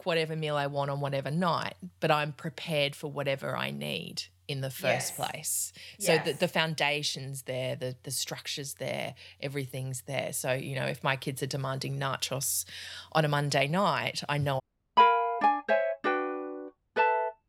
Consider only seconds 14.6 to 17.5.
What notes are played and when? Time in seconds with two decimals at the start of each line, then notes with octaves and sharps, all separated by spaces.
14.97 A#4 F5 G#5 B5
15.41 D4 G#5
15.68 C5 C#5 E5 G#5
16.04 D4 F#4 B4 G5
16.96 A4 B4 E5 A5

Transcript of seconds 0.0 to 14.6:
whatever meal I want on whatever night, but I'm prepared for whatever I need in the first Yes. place. So the, the foundation's there, the the structure's there, everything's there. So, you know, if my kids are demanding nachos on a Monday night, I know